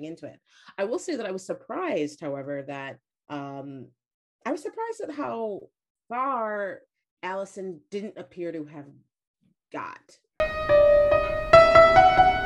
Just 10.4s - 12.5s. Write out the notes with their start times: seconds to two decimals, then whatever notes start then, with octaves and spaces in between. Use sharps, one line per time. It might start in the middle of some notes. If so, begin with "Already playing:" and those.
Already playing: D#5
10.69 D5
11.11 D#5
11.53 E5
11.75 E5
11.96 F#5
12.17 F#5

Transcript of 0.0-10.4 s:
into it. I will say that i was surprised however that um i was surprised at how far allison didn't appear to have got